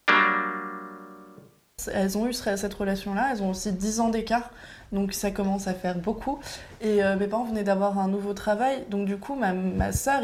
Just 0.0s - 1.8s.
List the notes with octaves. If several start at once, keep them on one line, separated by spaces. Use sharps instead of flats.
F#3 G3 A#3 D4